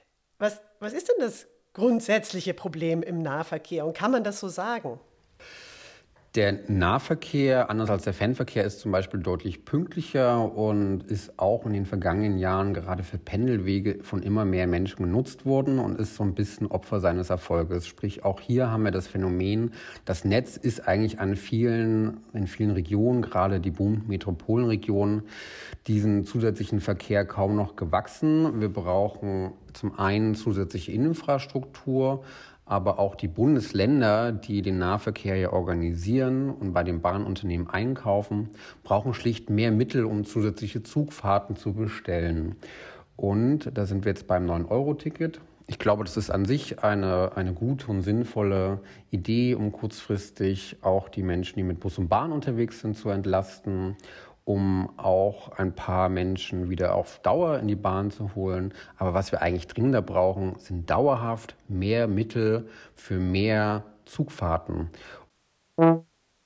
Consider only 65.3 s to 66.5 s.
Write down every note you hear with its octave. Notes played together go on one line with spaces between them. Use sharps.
E3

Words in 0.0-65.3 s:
Was, was ist denn das grundsätzliche Problem im Nahverkehr. Und kann man das so sagen? Der Nahverkehr, anders als der Fernverkehr, ist zum Beispiel deutlich pünktlicher und ist auch in den vergangenen Jahren gerade für Pendelwege von immer mehr Menschen genutzt worden und ist so ein bisschen Opfer seines Erfolges. Sprich, auch hier haben wir das Phänomen, das Netz ist eigentlich an vielen, in vielen Regionen, gerade die Bund-Metropolenregionen, diesen zusätzlichen Verkehr kaum noch gewachsen. Wir brauchen zum einen zusätzliche Infrastruktur, aber auch die Bundesländer, die den Nahverkehr ja organisieren und bei den Bahnunternehmen einkaufen, brauchen schlicht mehr Mittel, um zusätzliche Zugfahrten zu bestellen. Und da sind wir jetzt beim 9-Euro-Ticket. Ich glaube, das ist an sich eine, eine gute und sinnvolle Idee, um kurzfristig auch die Menschen, die mit Bus und Bahn unterwegs sind, zu entlasten um auch ein paar Menschen wieder auf Dauer in die Bahn zu holen. Aber was wir eigentlich dringender brauchen, sind dauerhaft mehr Mittel für mehr Zugfahrten.